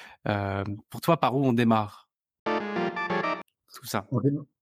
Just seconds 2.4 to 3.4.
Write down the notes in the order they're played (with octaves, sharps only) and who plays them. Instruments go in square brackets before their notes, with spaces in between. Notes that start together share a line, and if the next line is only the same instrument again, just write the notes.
[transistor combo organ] A3 D#4 F4 A4 D5
G#3
F3 G3 A#3 F4
A5 D6
F3 G3 G#4 A4 C#5
D#4 D5 E5 A#5 D6